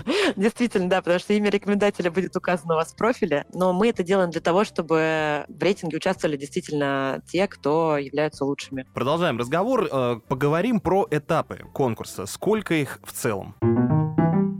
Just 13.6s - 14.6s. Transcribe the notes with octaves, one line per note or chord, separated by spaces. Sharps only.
A#2
B2
D#3
E3
G3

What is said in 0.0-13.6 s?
действительно, да, потому что имя рекомендателя будет указано у вас в профиле, но мы это делаем для того, чтобы в рейтинге участвовали действительно те, кто являются лучшими. Продолжаем разговор. Э, поговорим про этапы конкурса. Сколько их в целом?